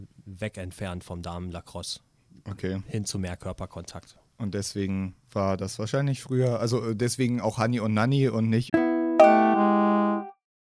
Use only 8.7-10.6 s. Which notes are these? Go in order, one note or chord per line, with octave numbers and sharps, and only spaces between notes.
B3 E4
A3 G4 D#5 F#5
G#3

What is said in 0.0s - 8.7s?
weg entfernt vom Damen-Lacrosse Okay. hin zu mehr Körperkontakt. Und deswegen war das wahrscheinlich früher, also äh, deswegen auch Hani und Nanni und nicht